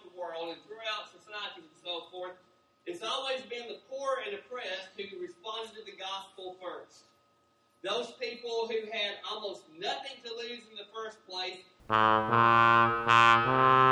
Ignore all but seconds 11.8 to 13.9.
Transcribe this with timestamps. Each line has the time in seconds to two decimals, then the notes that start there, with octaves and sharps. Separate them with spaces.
11.90 A2
12.30 A#2
13.07 A#2
13.46 C3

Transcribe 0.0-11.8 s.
the world and throughout societies and so forth, it's always been the poor and oppressed who responded to the gospel first. Those people who had almost nothing to lose in the first place